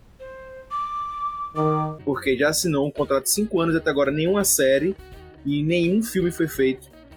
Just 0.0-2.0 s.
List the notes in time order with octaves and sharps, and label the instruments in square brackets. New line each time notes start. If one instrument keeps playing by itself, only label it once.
[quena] C5
D6
[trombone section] D#3 [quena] D6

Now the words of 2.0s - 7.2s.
Porque já assinou um contrato de 5 anos até agora nenhuma série e nenhum filme foi feito,